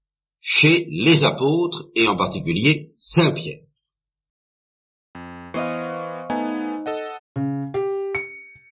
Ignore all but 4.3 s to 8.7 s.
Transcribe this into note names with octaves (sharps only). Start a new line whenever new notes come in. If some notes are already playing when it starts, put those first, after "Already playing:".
F2
E3 B3 C5 D#5 F5 C#6
A3 B3 D#4 G#5
A4 D#5 F#5
C#3
G4
C#7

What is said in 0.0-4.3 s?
chez les apôtres et en particulier Saint Pierre.